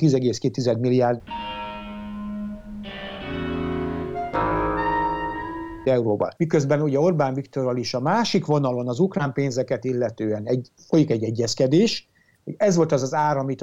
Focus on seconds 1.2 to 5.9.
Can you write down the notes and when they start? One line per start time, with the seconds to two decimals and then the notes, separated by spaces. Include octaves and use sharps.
1.28 G#3 A#5
2.85 C#2 G3
3.22 E2 C#3 F#4
4.15 F5
4.34 G#1 D#3 E3 D#4
4.77 A#5
5.34 E4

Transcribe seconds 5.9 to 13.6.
euróval. Miközben ugye Orbán Viktorral is a másik vonalon az ukrán pénzeket illetően egy, folyik egy egyezkedés, ez volt az az ár, amit